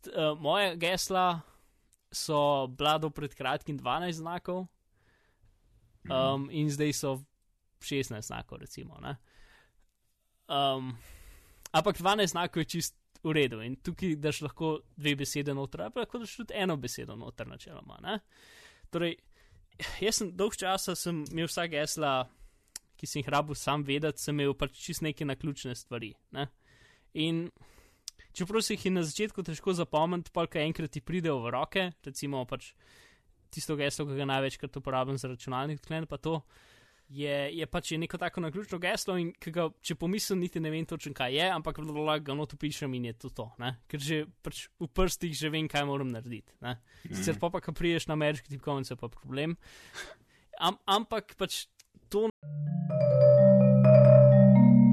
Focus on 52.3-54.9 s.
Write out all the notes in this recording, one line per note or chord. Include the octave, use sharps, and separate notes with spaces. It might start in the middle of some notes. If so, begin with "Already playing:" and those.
D3
F3
C3 D#5
D5
C3 C5
D5
G3
C3
C3 D#5
D5
C3 D#5
G3
A#3